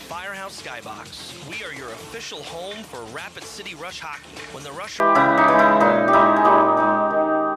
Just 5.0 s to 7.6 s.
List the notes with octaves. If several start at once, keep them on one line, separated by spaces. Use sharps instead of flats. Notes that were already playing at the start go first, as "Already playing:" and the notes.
Already playing: E3 G#3 G4
C#3 E4
D#4
E3 G#3
E4
A#2 D#4
G4
G#3 D#4 E4
G#4
A#2 D#4 G4
G#3 D#4
D#3